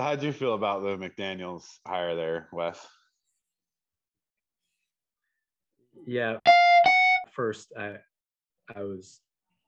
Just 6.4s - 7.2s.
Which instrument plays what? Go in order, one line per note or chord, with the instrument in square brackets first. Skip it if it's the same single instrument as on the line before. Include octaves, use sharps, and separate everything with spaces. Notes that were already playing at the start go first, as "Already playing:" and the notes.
[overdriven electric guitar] F5
F#5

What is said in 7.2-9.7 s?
first I I was